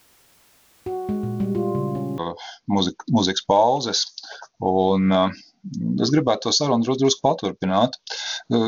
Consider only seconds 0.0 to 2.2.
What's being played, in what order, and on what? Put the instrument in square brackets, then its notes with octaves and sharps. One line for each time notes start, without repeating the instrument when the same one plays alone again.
[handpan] F#4
G#3
A#2
G3
F4
C#3
C#4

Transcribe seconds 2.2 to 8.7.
muzikas pauzes. Un es gribētu to sarunu drusku paturpināt.